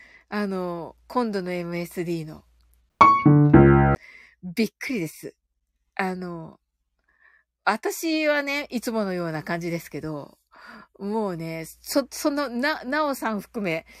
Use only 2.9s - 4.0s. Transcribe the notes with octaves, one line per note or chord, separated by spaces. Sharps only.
C#6
D3
C#2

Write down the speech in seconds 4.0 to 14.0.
びっくりです。あの、私はね、いつものような感じですけど、もうね、そ、その、な、なおさん含め、